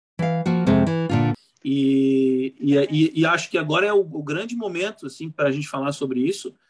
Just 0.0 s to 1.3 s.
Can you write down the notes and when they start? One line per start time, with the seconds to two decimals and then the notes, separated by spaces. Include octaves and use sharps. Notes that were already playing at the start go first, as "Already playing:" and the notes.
0.19 E3 F5
0.46 F3 A#3 F#4
0.67 F2 C3 G#3 C4
0.87 E3
1.09 A#2 D3 F4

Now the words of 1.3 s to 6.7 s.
E, e, e, acho que agora é o, o grande momento assim para a gente falar sobre isso,